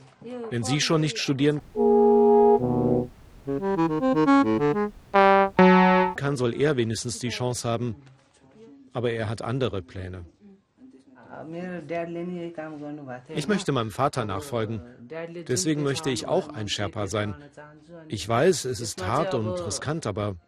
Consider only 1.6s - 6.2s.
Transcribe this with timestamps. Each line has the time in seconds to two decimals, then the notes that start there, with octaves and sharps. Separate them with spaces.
1.77 A#3 G#4
2.59 D#2 B2
3.47 C#3
3.60 G3
3.77 E3
3.88 D#3
4.00 C4
4.14 D#3
4.26 C#4
4.44 A2
4.59 D3
4.73 G#3
5.14 G3
5.59 F#3 A5